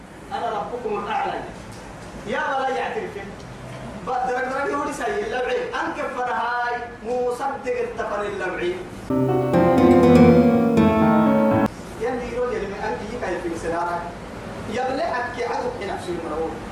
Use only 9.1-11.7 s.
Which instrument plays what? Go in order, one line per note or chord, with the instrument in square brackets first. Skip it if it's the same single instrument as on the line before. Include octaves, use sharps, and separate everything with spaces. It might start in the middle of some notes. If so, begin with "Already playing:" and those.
Already playing: [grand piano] C3 D4
F#4
[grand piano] F3 [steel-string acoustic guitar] C4
[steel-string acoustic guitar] B3 [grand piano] F4
[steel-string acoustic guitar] C4
[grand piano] E3 [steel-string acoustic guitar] B3
[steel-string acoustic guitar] A#3
[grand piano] C#4
A2
[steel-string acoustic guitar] A3 [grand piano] E4
[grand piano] D#3
C#4
A2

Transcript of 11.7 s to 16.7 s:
يلي يقول يلي من أنك يكاي في سنارك يبلع أكي عدو حين أحسن مرور